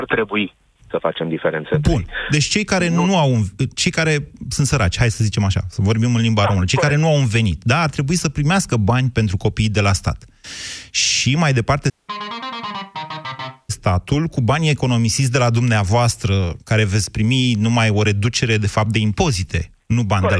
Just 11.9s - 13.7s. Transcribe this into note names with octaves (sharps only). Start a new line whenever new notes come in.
G#3
G#3
A#3
C4
A#3
G#3
G3
D#3
D#3
C3
C3